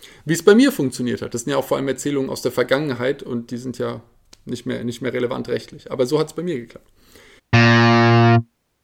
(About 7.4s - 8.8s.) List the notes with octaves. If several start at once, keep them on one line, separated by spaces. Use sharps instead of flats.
A#2